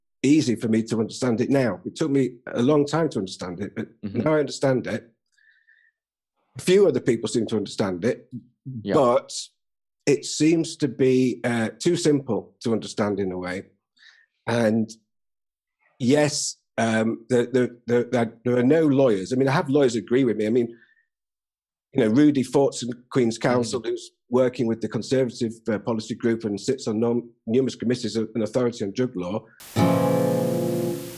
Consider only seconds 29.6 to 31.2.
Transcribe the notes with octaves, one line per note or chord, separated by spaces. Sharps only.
A#2 C#3 E3 F3 G#3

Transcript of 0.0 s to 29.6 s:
easy for me to understand it now. It took me a long time to understand it, but mm-hmm. now I understand it. Few other people seem to understand it, yeah. but it seems to be uh, too simple to understand in a way. And yes, um, there, there, there, there, are no lawyers. I mean, I have lawyers agree with me. I mean, you know, Rudi Fortson Queen's Counsel, mm-hmm. who's working with the Conservative uh, Policy Group and sits on numerous committees of an authority on drug law,